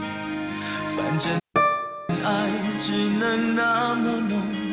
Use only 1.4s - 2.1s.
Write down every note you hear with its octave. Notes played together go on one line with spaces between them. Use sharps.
D5